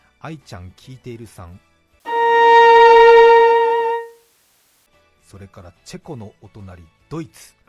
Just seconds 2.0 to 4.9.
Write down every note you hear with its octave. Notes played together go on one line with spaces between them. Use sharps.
A#4 A#5